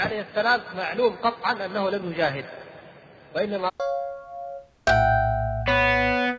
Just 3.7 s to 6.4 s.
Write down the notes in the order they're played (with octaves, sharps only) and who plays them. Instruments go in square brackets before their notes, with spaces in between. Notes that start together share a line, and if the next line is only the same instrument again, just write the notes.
[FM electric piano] C#5 F5
[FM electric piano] A#1 A2 [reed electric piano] E5 [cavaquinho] F#5 G5
[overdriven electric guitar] B3 [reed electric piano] C#5 B5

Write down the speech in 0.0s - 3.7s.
عليه السلام معلوم قطعا أنه لم يجاهد وإنما